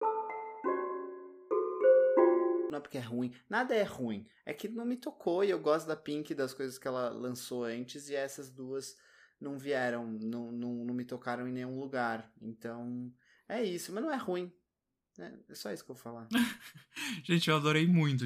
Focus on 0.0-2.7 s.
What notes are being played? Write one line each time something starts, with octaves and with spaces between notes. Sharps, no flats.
A4 A5 E6
F#5
C#4 F#4 G4 D5
F#4 G#4 A4
G#4 C5
D4 F4 F#4 G#4 D5 G5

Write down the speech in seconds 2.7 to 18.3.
não é porque é ruim. Nada é ruim. É que não me tocou e eu gosto da Pink, das coisas que ela lançou antes, e essas duas não vieram, não, não, não me tocaram em nenhum lugar. Então, é isso, mas não é ruim. É, é só isso que eu vou falar. Gente, eu adorei muito.